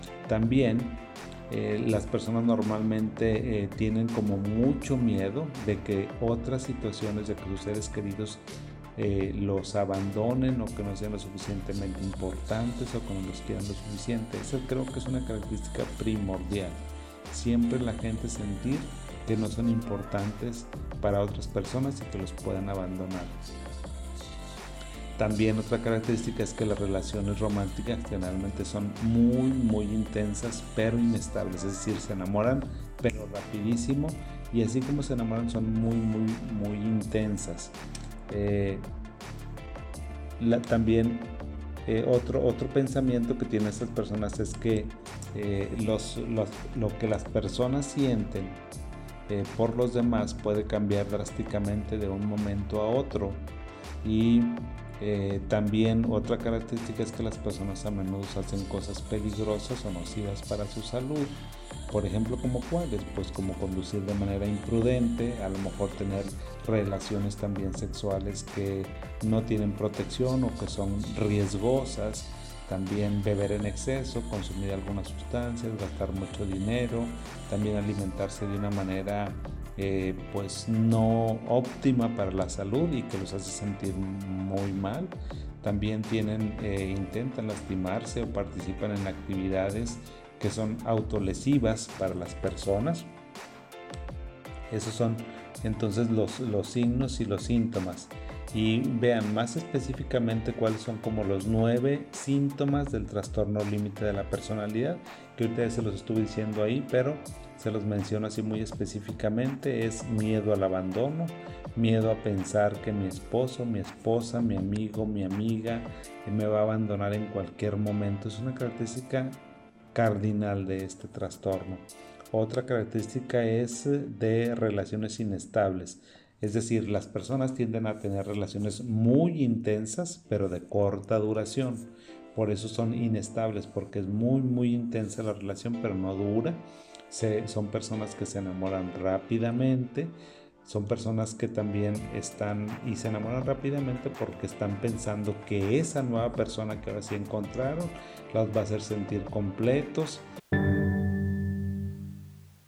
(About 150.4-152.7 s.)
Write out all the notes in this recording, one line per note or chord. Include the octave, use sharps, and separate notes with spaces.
F#2 D3 G3 A6